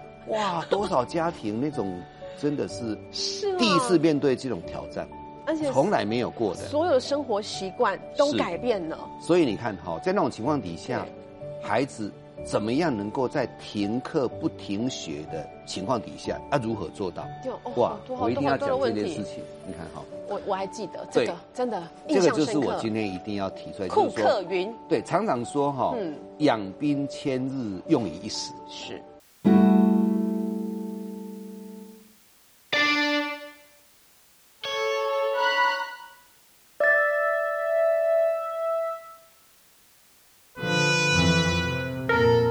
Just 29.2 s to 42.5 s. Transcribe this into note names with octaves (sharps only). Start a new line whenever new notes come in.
G3 A3 E4 F#4
D4 D5
A4 C#5
A#5 B5 F#6
D5 E5 A6
D3 F3 B4
F2 E3
C3
F2 A#2 A4 A#4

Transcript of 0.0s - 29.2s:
哇，多少家庭那种真的是是啊第一次面对这种挑战，而且从来没有过的。所有的生活习惯都改变了。所以你看哈，在那种情况底下，孩子怎么样能够在停课不停学的情况底下，啊，如何做到？哇我一定要讲这件事。情。你看哈，我我还记得这对个，真的这个就是我。今天一定要提出来，库克云。对，常常说哈嗯，养兵千日，用于一时。是。